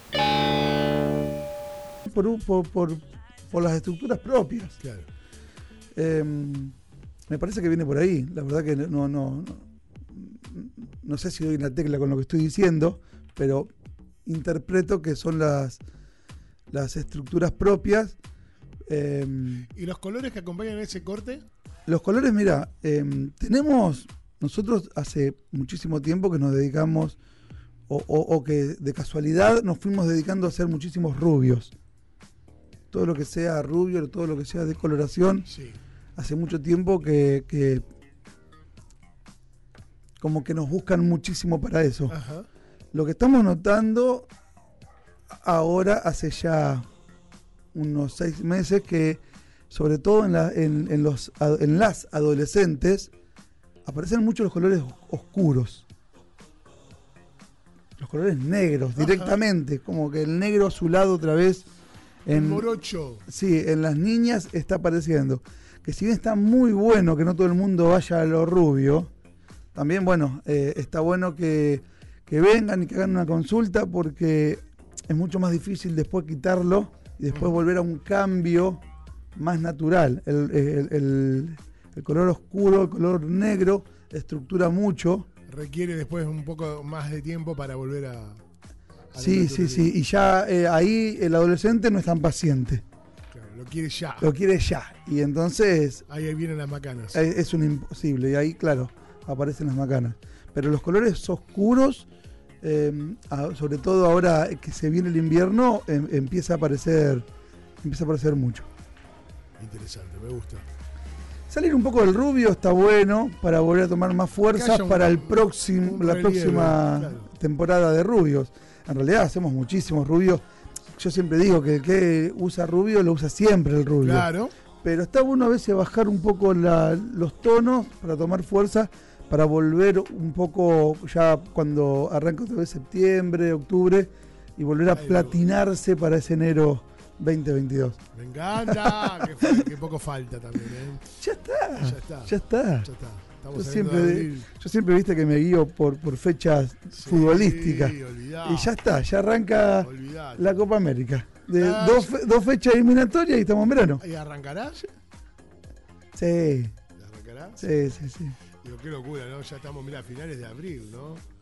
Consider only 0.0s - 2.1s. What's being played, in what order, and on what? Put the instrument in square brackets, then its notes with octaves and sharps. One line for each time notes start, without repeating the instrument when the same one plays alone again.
[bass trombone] D2 [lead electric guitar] D5 G#5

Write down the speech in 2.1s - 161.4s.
por, por, por, por las estructuras propias. Claro. Eh, me parece que viene por ahí. La verdad que no, no, no, no sé si doy una tecla con lo que estoy diciendo, pero interpreto que son las, las estructuras propias. Eh, ¿Y los colores que acompañan ese corte? los colores, mira, eh, tenemos, nosotros hace muchísimo tiempo que nos dedicamos, o, o- o que de casualidad nos fuimos dedicando a hacer muchísimos rubios. Todo lo que sea rubio, todo lo que sea de coloración, Sí. hace mucho tiempo que, que como que nos buscan muchísimo para eso. Ajá. Lo que estamos notando ahora hace ya unos seis meses que, sobre todo en, la- en- en los, ad- en las adolescentes, aparecen mucho los colores oscuros. Los colores negros, Ajá. directamente, como que el negro azulado otra vez. El En, morocho. Sí, en las niñas está apareciendo. Que si bien está muy bueno que no todo el mundo vaya a lo rubio, también, bueno, eh, está bueno que, que vengan y que hagan una consulta porque es mucho más difícil después quitarlo y después Ujú. volver a un cambio más natural. El, el- el- el color oscuro, el color negro, estructura mucho. Requiere después un poco más de tiempo para volver a. Sí, sí, sí. Y ya eh, ahí el adolescente no es tan paciente. Claro, lo quiere ya. Lo quiere ya. Y entonces Ahí, ahí vienen las macanas. Es, es un imposible y ahí, claro, aparecen las macanas. Pero los colores oscuros, eh, a- sobre todo ahora que se viene el invierno, em- empieza a aparecer, empieza a aparecer mucho. Interesante, me gusta. Salir un poco del rubio está bueno para volver a tomar más Que fuerza haya un- para el próximo, la relieve, próxima claro. temporada de rubios. En realidad hacemos muchísimos rubios. Yo siempre digo que el que usa rubio lo usa siempre el rubio. Claro. Pero está bueno a veces bajar un poco la- los tonos para tomar fuerza, para volver un poco ya cuando arranca otra vez septiembre, octubre, y volver a Ay, platinarse para ese enero 2022. Me encanta. que, poco falta también, ¿eh? Ya está, Ya está. ya está. Ya está. Estamos Yo siempre, de yo siempre viste que me guío por, por fechas Sí, futbolísticas. Y ya está, ya arranca olvidate. la Copa América. De Ah, dos, fe- dos fechas eliminatorias y estamos en verano. ¿Y arrancará? Sí, ¿Arrancará? sí, sí, sí. Digo, qué locura, ¿no? Ya estamos, mira, a finales de abril, ¿no?